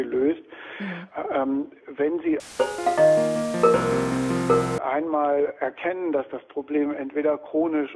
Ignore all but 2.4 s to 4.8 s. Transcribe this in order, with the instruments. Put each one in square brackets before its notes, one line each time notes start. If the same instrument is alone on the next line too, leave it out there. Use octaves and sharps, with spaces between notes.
[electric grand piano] G#4 [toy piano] C5
[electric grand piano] F4
[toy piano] F5
[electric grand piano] D#3 [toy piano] D#5
[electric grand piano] A#3
A#3
F3
[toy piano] A#4
[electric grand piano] C2 [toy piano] C5
[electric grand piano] C3
C4
F3
[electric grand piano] C2 [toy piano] A#4